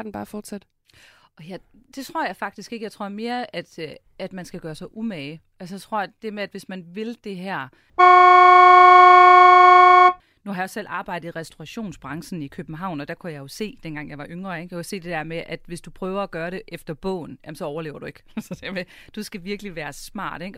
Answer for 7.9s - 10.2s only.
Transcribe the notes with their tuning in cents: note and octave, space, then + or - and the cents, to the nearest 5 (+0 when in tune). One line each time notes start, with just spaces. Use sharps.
F#4 -40 C#6 +5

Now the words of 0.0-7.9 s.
den bare fortsat? Og ja, det tror jeg faktisk ikke. Jeg tror mere, at, at man skal gøre sig umage. Altså jeg tror, at det med, at hvis man vil det her,